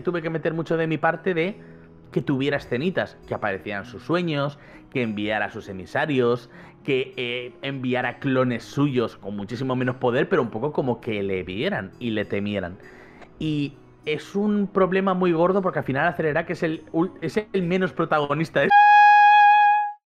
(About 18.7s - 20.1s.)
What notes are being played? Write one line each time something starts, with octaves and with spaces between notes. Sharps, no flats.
G#5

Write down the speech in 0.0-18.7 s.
tuve que meter mucho de mi parte de que tuviera escenitas, que aparecieran sus sueños, que enviara a sus emisarios, que eh, enviara clones suyos con muchísimo menos poder, pero un poco como que le vieran y le temieran. Y es un problema muy gordo porque al final acelera que es el, es el menos protagonista de